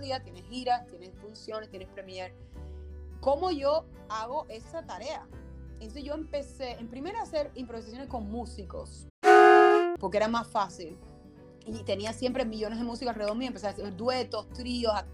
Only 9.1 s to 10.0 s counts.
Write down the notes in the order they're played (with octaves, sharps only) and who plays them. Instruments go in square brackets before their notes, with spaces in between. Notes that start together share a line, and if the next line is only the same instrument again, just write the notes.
[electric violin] F4 [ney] G#4 [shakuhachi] F#5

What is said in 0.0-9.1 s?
días, tienes giras, tienes funciones, tienes premier. ¿Cómo yo hago esa tarea? Entonces yo empecé, en primera a hacer improvisaciones con músicos,